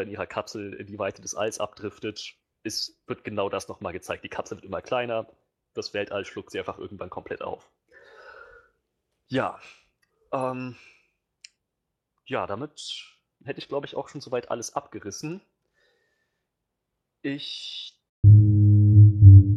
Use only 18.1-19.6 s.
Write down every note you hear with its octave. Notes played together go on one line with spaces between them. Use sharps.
G#2
G2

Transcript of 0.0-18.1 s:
in ihrer Kapsel in die Weite des Alls abdriftet, ist, wird genau das nochmal gezeigt. Die Kapsel wird immer kleiner, das Weltall schluckt sie einfach irgendwann komplett auf. Ja, ähm, ja, damit hätte ich, glaube ich, auch schon soweit alles abgerissen. Ich